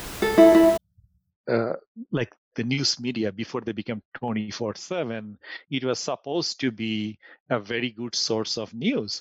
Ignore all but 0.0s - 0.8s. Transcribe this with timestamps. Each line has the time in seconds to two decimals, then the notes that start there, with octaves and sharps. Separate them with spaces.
0.22 A4
0.38 E4
0.55 E4